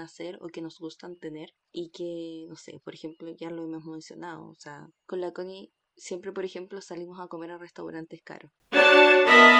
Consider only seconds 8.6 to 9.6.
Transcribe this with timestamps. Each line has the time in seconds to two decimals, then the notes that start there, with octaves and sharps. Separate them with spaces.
8.74 D4 F#4 C#5 A5
9.25 B3 A#4 D#5 E5 A5 B5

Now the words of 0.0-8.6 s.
hacer o que nos gustan tener y que, no sé, por ejemplo, ya lo hemos mencionado. O sea, con la Connie siempre, por ejemplo, salimos a comer a restaurantes caros.